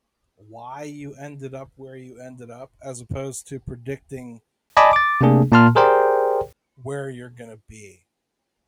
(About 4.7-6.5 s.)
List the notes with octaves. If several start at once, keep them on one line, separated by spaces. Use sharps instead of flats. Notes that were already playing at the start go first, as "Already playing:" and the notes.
D5 D#5 G#5 A5 B5 D6
D6 A6
C3 A3 A#3 D4 G#4
A#2 A#3 A5 C6 F6
G4 G#4 A#4 C5 D5 G5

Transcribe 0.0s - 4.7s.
why you ended up where you ended up, as opposed to predicting